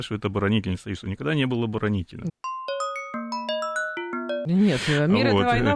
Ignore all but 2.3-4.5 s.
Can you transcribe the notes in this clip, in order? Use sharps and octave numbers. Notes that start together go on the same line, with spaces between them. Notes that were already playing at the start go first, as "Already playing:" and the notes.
C6
C#5
D#6
C#7
A#3
B5
D#5
E6
F#6
F4
B3
D5